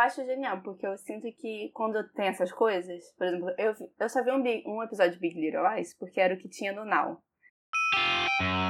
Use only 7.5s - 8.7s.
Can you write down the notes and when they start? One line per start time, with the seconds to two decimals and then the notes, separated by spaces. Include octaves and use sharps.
7.73 E6 D#7
7.93 F4 G4
8.27 G5
8.40 F#2